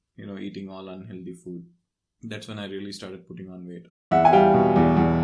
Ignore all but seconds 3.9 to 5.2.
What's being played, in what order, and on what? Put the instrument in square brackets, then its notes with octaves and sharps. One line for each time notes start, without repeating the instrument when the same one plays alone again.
[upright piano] E2 E5 F#5
G#5
G3 F5 G5
B2
E2
E2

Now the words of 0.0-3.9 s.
you know eating all unhealthy food that's when i really started putting on weight